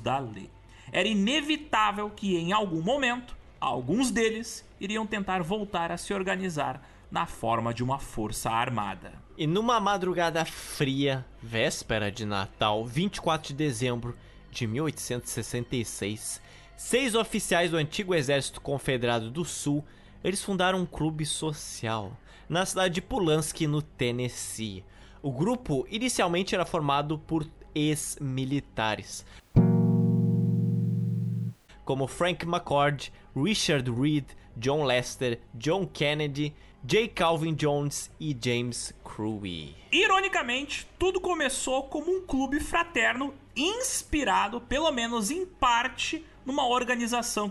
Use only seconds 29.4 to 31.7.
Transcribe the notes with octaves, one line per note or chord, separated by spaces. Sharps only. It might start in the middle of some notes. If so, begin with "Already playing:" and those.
A#2 E3 F#3 A#3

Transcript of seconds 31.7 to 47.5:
como Frank McCord, Richard Reed, John Lester, John Kennedy, J. Calvin Jones e James Crewe. Ironicamente, tudo começou como um clube fraterno inspirado, pelo menos em parte, numa organização